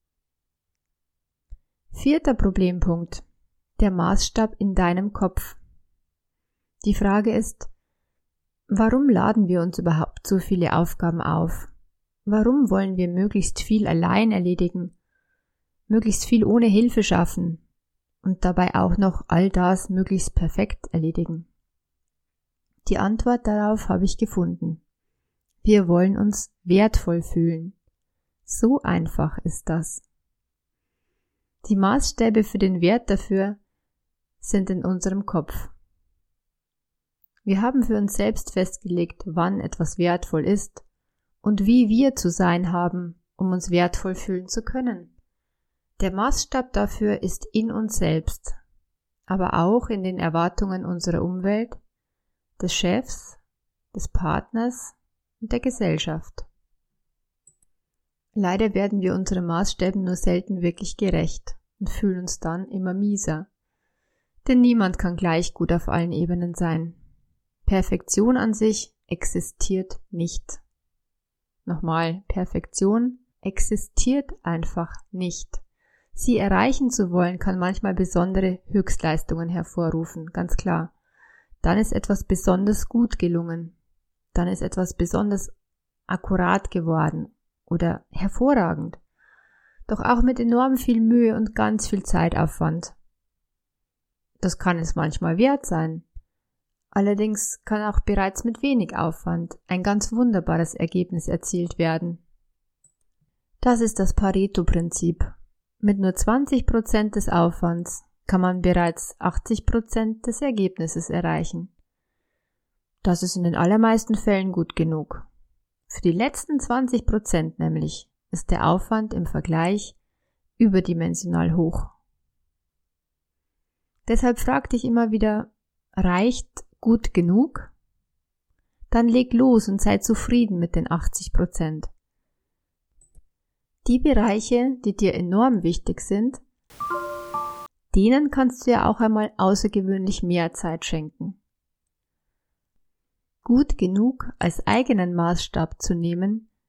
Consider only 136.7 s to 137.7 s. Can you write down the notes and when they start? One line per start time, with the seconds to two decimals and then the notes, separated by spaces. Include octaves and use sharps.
136.80 D6
136.90 F4 D5 C6 F6
137.34 A5 D6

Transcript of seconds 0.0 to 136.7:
Vierter Problempunkt. Der Maßstab in deinem Kopf. Die Frage ist, warum laden wir uns überhaupt so viele Aufgaben auf? Warum wollen wir möglichst viel allein erledigen, möglichst viel ohne Hilfe schaffen und dabei auch noch all das möglichst perfekt erledigen? Die Antwort darauf habe ich gefunden. Wir wollen uns wertvoll fühlen. So einfach ist das. Die Maßstäbe für den Wert dafür sind in unserem Kopf. Wir haben für uns selbst festgelegt, wann etwas wertvoll ist und wie wir zu sein haben, um uns wertvoll fühlen zu können. Der Maßstab dafür ist in uns selbst, aber auch in den Erwartungen unserer Umwelt, des Chefs, des Partners und der Gesellschaft. Leider werden wir unseren Maßstäben nur selten wirklich gerecht und fühlen uns dann immer mieser. Denn niemand kann gleich gut auf allen Ebenen sein. Perfektion an sich existiert nicht. Nochmal, Perfektion existiert einfach nicht. Sie erreichen zu wollen, kann manchmal besondere Höchstleistungen hervorrufen, ganz klar. Dann ist etwas besonders gut gelungen. Dann ist etwas besonders akkurat geworden oder hervorragend. Doch auch mit enorm viel Mühe und ganz viel Zeitaufwand. Das kann es manchmal wert sein. Allerdings kann auch bereits mit wenig Aufwand ein ganz wunderbares Ergebnis erzielt werden. Das ist das Pareto-Prinzip. Mit nur 20 Prozent des Aufwands kann man bereits 80 Prozent des Ergebnisses erreichen. Das ist in den allermeisten Fällen gut genug. Für die letzten 20 Prozent nämlich ist der Aufwand im Vergleich überdimensional hoch. Deshalb frag dich immer wieder, reicht gut genug? Dann leg los und sei zufrieden mit den 80 Prozent. Die Bereiche, die dir enorm wichtig sind,